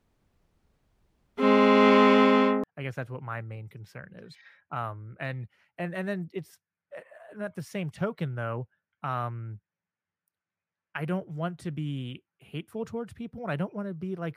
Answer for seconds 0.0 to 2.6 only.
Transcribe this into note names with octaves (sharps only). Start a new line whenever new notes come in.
G#3 C4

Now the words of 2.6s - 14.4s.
I guess that's what my main concern is. Um, and and and then it's at the same token though, um, I don't want to be hateful towards people, and I don't want to be like